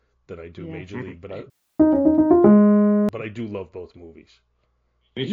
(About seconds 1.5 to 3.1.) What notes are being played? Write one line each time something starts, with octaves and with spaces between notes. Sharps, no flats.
D#4
C#4
D#4
D#4
F4
G#3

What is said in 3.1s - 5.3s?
but I do love both movies. Me too.